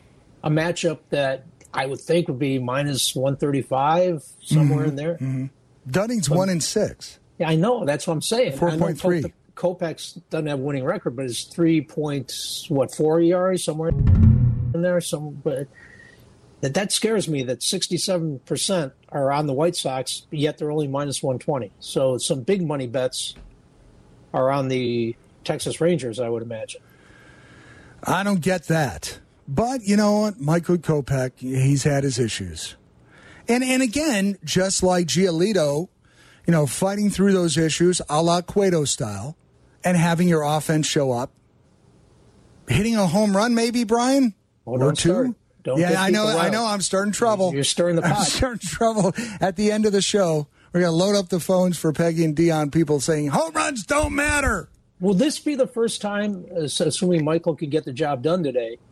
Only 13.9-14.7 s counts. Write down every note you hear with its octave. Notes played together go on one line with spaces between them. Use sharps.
C#3
A2
F2
A3
B2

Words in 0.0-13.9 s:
a matchup that I would think would be minus 135, somewhere mm-hmm. in there. Mm-hmm. Dunning's one in six. Yeah, I know. That's what I'm saying. I know 4.3. Kope- Kopech doesn't have a winning record, but it's three points, what, four ERA, somewhere